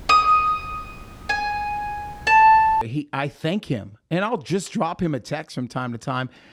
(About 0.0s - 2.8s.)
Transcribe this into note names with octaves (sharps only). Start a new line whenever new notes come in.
D#6
G#5
A5